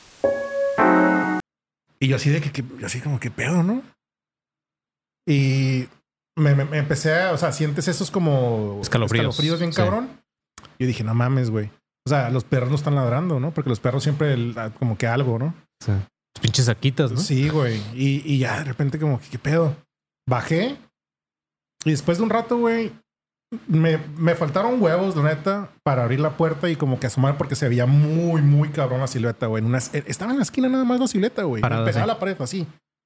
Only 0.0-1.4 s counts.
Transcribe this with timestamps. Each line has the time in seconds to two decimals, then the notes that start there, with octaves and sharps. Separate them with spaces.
0.24 C#5
0.78 F#3 A3 C4 D#4 F#4 G#4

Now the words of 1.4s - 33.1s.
Y yo así de que, que- así como que pedo, ¿no? Y me, me- me empecé a, o sea, sientes esos como Escalofríos. bien Sí. cabrón. Yo dije, no mames, güey. O sea, los perros no están ladrando, ¿no? Porque los perros siempre el- como que algo, ¿no? Sí. Pinches saquitas, ¿no? Sí, güey. Y, y ya de repente como ¿qué pedo? Bajé. Y después de un rato, güey, me, me faltaron huevos, la neta, para abrir la puerta y como que asomar porque se veía muy, muy cabrón la silueta, güey. En una- eh, estaba en la esquina nada más la silueta, güey. Pegada a sí. la pared, así.